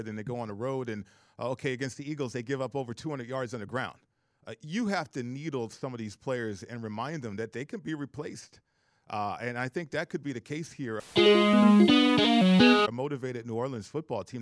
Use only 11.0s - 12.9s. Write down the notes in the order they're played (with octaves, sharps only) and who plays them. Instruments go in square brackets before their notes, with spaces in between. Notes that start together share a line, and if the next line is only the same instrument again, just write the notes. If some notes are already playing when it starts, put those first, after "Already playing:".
[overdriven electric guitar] G#3 [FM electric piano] F4
[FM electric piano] G#4
F4
B3
A#3
F4
[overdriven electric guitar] B3 [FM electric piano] D4
[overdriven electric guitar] G#3
A#3
F#3
[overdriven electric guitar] G#3 [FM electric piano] B3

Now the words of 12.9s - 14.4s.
A motivated New Orleans football team.